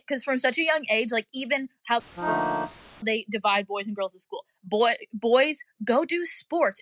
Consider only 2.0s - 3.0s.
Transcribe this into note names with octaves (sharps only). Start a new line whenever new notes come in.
D3 F3 A3 A#3 D#4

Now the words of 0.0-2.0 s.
because from such a young age like even how